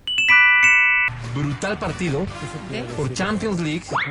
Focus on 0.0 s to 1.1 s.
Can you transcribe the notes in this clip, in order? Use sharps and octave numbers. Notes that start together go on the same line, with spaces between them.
F#7
E7
B5 D6 F#6 B6 D7
C#7 E7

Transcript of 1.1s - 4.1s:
brutal partido por Champions League